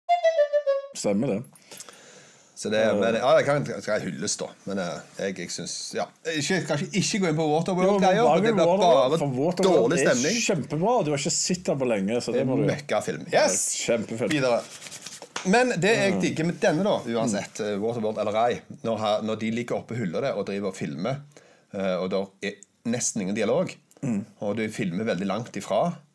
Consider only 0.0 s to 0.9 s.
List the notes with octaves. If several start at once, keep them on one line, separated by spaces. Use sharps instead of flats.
F5
E5
D5
D5
C#5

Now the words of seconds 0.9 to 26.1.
Stemmer det? Så det, men, ja, det kan, skal hylles, da. Men eh, jeg, jeg syns ja. Ikke, Kanskje ikke gå inn på men Waterworld-greier. Det blir bare Waterworld dårlig er. Kjempebra. Du har ikke sett den på lenge. Så Det det er må du møkkafilm. Yes! Kjempefilm. Videre. Men det jeg digger med denne, da, uansett, eh, Waterworld eller ei, når, når de ligger oppe hyller det og driver og filmer, eh, og det er nesten ingen dialog, og du filmer veldig langt ifra,